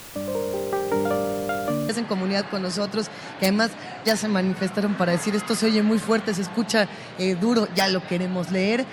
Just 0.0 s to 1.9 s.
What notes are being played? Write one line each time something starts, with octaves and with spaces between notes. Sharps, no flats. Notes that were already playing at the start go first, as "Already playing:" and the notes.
G2 G3 D4 D5
C5
A#4
G4
G4
G2 G3 D4 A#4
F5
D5
F5
D3 A#3 D4 D5